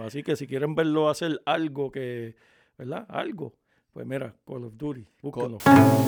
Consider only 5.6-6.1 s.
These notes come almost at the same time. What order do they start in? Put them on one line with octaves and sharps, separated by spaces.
C#4 C3 A2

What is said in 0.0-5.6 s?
Así que si quieren verlo hacer algo que, ¿verdad? Algo. Pues mira, Call of Duty, búsquenlo.